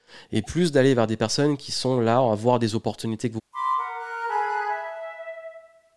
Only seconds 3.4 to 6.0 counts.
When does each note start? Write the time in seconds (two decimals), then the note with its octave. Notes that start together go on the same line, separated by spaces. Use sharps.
3.54 B5 C6 D6
3.77 A#4 F#5
3.98 A#4 F#6
4.28 G#4 A4 B5 F#6
4.69 E5